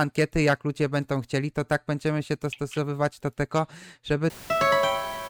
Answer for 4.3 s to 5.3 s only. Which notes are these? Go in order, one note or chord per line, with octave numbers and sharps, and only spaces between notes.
E5
C#5
B5
G5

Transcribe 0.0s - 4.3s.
ankiety, jak ludzie będą chcieli, to tak będziemy się dostosowywać do tego, żeby